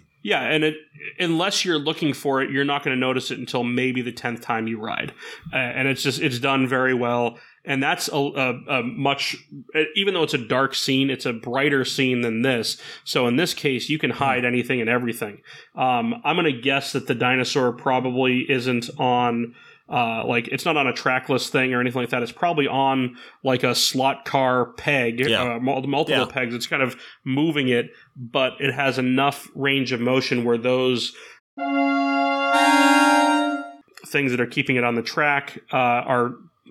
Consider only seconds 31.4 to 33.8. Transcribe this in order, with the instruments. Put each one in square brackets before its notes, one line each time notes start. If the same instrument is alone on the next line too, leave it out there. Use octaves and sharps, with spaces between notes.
[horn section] C#4 F5
[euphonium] D4 [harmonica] G5 G#5 A#5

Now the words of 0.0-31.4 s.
Yeah, and it unless you're looking for it, you're not going to notice it until maybe the tenth time you ride, uh, and it's just it's done very well. And that's a, a, a much, even though it's a dark scene, it's a brighter scene than this. So in this case, you can hide anything and everything. Um, I'm going to guess that the dinosaur probably isn't on. Uh, like it's not on a trackless thing or anything like that. It's probably on like a slot car peg, Yeah. uh, multiple Yeah. pegs. It's kind of moving it, but it has enough range of motion where those